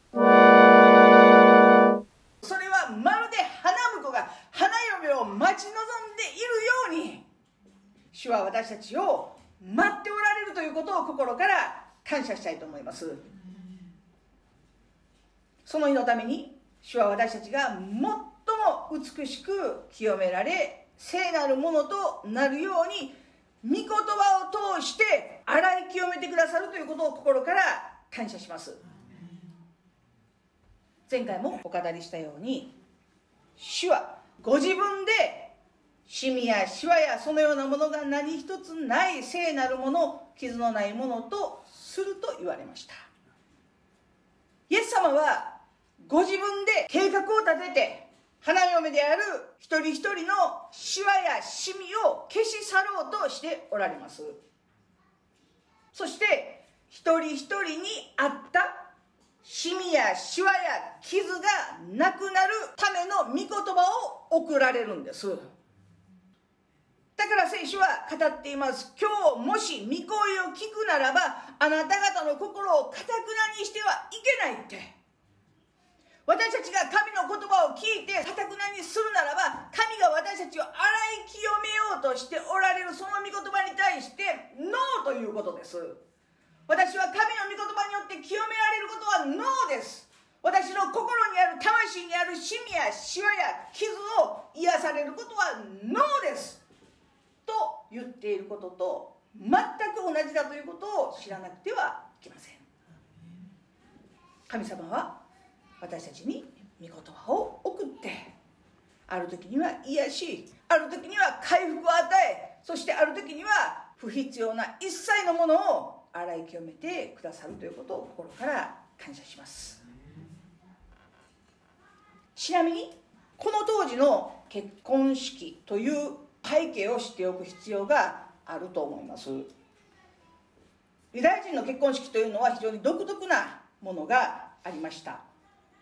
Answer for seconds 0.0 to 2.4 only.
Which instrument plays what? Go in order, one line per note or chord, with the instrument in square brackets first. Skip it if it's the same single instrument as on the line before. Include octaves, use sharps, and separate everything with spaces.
[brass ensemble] G#3 A#3 F4 B4 D5 F#5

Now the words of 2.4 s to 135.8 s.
それはまるで花婿が花嫁を待ち望んでいるように、主は私たちを待っておられるということを心から感謝したいと思います。その日のために、主は私たちが最も美しく清められ、聖なるものとなるように、御言葉を通して洗い清めてくださるということを心から感謝します。前回もお語りしたように主はご自分でシミやシワやそのようなものが何一つない聖なるもの傷のないものとすると言われました。イエス様はご自分で計画を立てて花嫁である一人一人のシワやシミを消し去ろうとしておられます。そして一人一人にあったシミやシワや傷がなくなるための御言葉を送られるんです。だから聖書は語っています。今日もし御声を聞くならば、あなた方の心をかたくなにしてはいけないって。私たちが神の言葉を聞いてかたくなにするならば、神が私たちを洗い清めようとしておられるその御言葉に対して、ノーということです。私は神の御言葉によって清められることはノーです。私の心にある魂にあるシミやシワや傷を癒されることはノーです。と言っていることと全く同じだということを知らなくてはいけません。神様は私たちに御言葉を送ってある時には癒しある時には回復を与えそしてある時には不必要な一切のものを洗い清めてくださるということを心から感謝します。ちなみにこの当時の結婚式という背景を知っておく必要があると思います。ユダヤ人の結婚式というのは非常に独特なものがありました。